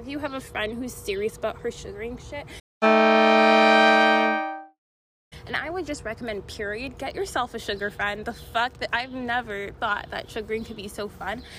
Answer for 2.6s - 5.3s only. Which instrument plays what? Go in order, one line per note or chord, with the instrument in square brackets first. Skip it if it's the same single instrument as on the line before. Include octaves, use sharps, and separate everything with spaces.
[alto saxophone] A3 [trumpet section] D#4 D5 G5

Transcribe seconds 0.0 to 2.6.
If you have a friend who's serious about her sugaring shit,